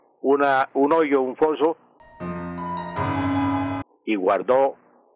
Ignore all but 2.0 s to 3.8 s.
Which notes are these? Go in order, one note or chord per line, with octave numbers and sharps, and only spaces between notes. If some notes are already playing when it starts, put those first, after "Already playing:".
Already playing: A#5
F2 F3
B5
A#5
G#1 F#2 C#3 B5
G#5
G#5
G#5